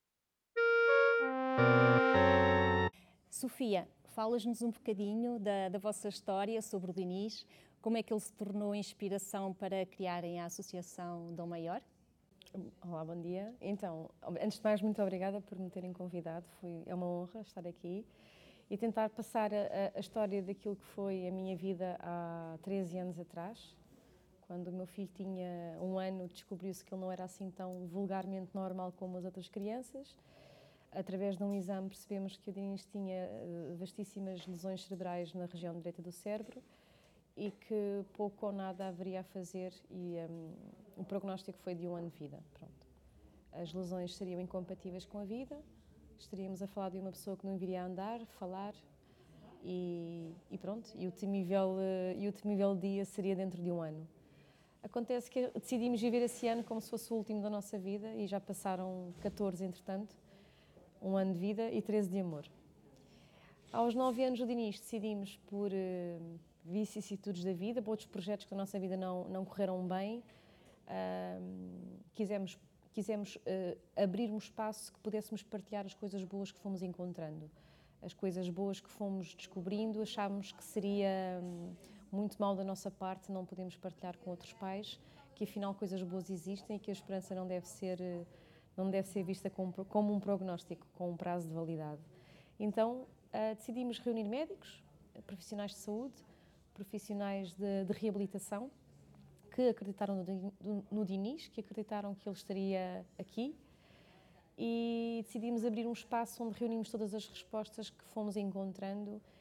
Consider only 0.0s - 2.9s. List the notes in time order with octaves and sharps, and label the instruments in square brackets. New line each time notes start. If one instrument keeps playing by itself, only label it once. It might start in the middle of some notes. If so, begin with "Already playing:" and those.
[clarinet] A#4
[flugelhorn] C#5
C4
[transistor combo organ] B2 D5 [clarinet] A#4
[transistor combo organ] F#2 A4 A#5 [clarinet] C#5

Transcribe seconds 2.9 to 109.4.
Sofia, falas-nos um bocadinho da, da, vossa história sobre o Diniz, como é que ele se tornou inspiração para criarem a Associação Dom Maior? Olá, bom dia. Então, antes de mais, muito obrigada por me terem convidado. Foi, é uma honra estar aqui e tentar passar a, a, história daquilo que foi a minha vida há 13 anos atrás. Quando o meu filho tinha um ano, descobriu-se que ele não era assim tão vulgarmente normal como as outras crianças. Através de um exame, percebemos que o Denis tinha eh, vastíssimas lesões cerebrais na região direita do cérebro e que pouco ou nada haveria a fazer e um, o prognóstico foi de um ano de vida. Pronto. As lesões seriam incompatíveis com a vida, estaríamos a falar de uma pessoa que não viria a andar, falar e, e pronto, e o, temível, eh, e o temível dia seria dentro de um ano. Acontece que decidimos viver esse ano como se fosse o último da nossa vida e já passaram 14, entretanto, um ano de vida e 13 de amor. Aos 9 anos do Dinis decidimos por uh, vicissitudes da vida, por outros projetos que da nossa vida não, não correram bem, uh, quisemos quisemos uh, abrir um espaço que pudéssemos partilhar as coisas boas que fomos encontrando. As coisas boas que fomos descobrindo, achámos que seria um, muito mal da nossa parte não podemos partilhar com outros pais, que afinal coisas boas existem e que a esperança não deve ser, uh, não deve ser vista como, como um prognóstico, com um prazo de validade. Então uh, decidimos reunir médicos, profissionais de saúde, profissionais de, de reabilitação, que acreditaram no, no Diniz, que acreditaram que ele estaria aqui e decidimos abrir um espaço onde reunimos todas as respostas que fomos encontrando